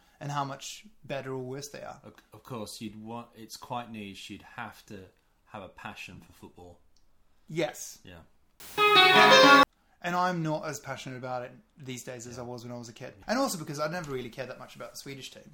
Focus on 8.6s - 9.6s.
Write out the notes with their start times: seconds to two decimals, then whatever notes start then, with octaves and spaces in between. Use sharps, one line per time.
8.78 G#4
8.95 F#4
9.13 C#3 G#3
9.31 C5
9.43 C#4